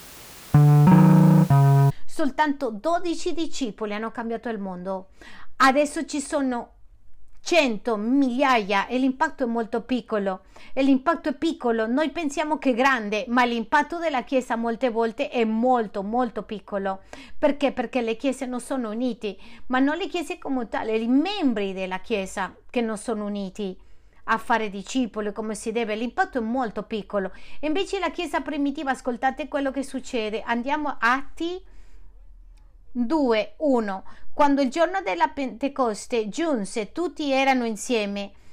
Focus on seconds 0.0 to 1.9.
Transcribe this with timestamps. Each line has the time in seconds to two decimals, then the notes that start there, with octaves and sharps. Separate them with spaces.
0.54 D3
0.87 D#3 F#3
1.50 C#3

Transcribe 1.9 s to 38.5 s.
Soltanto 12 discepoli hanno cambiato il mondo. Adesso ci sono 100 migliaia e l'impatto è molto piccolo. E l'impatto è piccolo noi pensiamo che è grande ma l'impatto della chiesa molte volte è molto molto piccolo. Perché? Perché le chiese non sono unite ma non le chiese come tale i membri della chiesa che non sono uniti a fare discepoli come si deve, l'impatto è molto piccolo. Invece la Chiesa primitiva, ascoltate quello che succede, andiamo a Atti 2, 1. Quando il giorno della Pentecoste giunse, tutti erano insieme